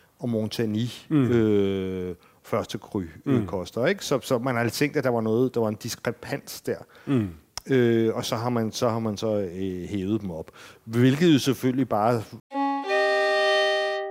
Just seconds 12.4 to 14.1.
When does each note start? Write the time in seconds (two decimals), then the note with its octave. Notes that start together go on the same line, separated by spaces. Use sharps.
12.52 C#4
12.86 G4 D#5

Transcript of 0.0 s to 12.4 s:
og Montagny. Mm. Øh, første kry øh, mm. koster. Ikke? Så, så man har tænkt, at der var noget, der var en diskrepans der. Mm. Øh, og så har man så, har man så øh, hævet dem op. Hvilket jo selvfølgelig bare